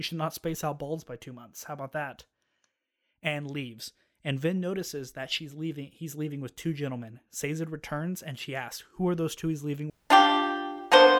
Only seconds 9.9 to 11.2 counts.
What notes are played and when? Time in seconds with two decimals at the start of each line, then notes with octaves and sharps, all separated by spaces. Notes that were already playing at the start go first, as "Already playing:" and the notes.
10.10 D4 F4 G4
10.92 A#3 B3 D4 C5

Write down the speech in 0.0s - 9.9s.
should not space out balls by two months. How about that?" And leaves. And Vin notices that she's leaving. He's leaving with two gentlemen. Sazed returns and she asks, "Who are those two he's leaving